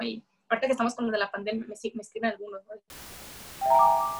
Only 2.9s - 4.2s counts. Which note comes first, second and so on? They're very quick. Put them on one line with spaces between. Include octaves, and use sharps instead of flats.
G5 E5 A#5 G#5 D6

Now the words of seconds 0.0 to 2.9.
Y aparte que estamos con lo de la pandemia, me, me escriben algunos, ¿no?